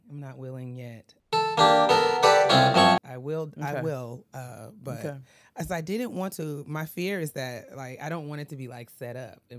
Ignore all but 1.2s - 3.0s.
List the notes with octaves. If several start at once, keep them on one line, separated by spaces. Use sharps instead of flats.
A4
A#3 D4 G4
B3 A4 A#4
G4 A4 B4 D5 F#5
C2 C4 C#4 F4 C#5
F#2 F3 C4 C#5 C#6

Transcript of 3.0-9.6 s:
I will. I will. Uh, but Okay. as I didn't want to. My fear is that like I don't want it to be like set up in